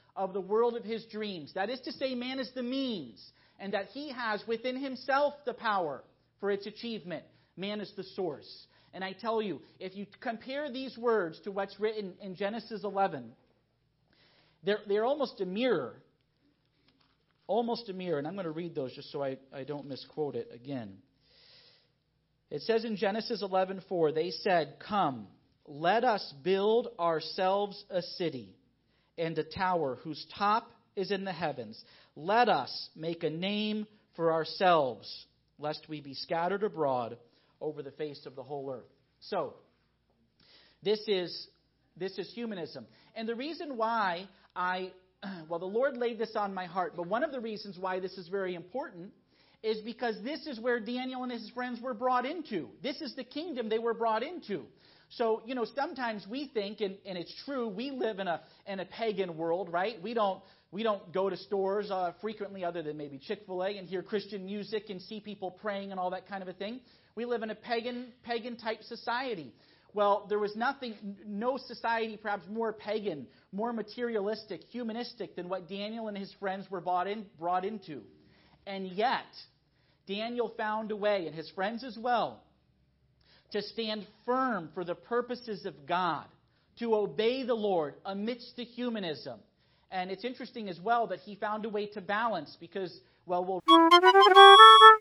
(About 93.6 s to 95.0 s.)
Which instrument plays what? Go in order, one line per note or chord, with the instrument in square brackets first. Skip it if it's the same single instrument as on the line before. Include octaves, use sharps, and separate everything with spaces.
[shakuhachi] E4 [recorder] C#6
[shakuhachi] F4 [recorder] C6
[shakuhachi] F#4 [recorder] B5
[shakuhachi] G4
[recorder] C6
[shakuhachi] G#4
F#4
[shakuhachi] G4 [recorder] C#6
[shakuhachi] A4
A4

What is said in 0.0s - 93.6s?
of the world of his dreams. That is to say, man is the means, and that he has within himself the power for its achievement. Man is the source. And I tell you, if you compare these words to what's written in Genesis 11, they're, they're almost a mirror. Almost a mirror. And I'm going to read those just so I, I don't misquote it again. It says in Genesis 11:4, they said, "Come, let us build ourselves a city and a tower whose top is in the heavens. Let us make a name for ourselves, lest we be scattered abroad over the face of the whole earth. So, this is this is humanism. And the reason why I well the Lord laid this on my heart, but one of the reasons why this is very important is because this is where Daniel and his friends were brought into. This is the kingdom they were brought into. So, you know, sometimes we think, and, and it's true, we live in a, in a pagan world, right? We don't, we don't go to stores uh, frequently other than maybe Chick fil A and hear Christian music and see people praying and all that kind of a thing. We live in a pagan, pagan type society Well, there was nothing, no society perhaps more pagan, more materialistic, humanistic than what Daniel and his friends were brought, in, brought into. And yet, Daniel found a way, and his friends as well, to stand firm for the purposes of God, to obey the Lord amidst the humanism. And it's interesting as well that he found a way to balance because, well, we'll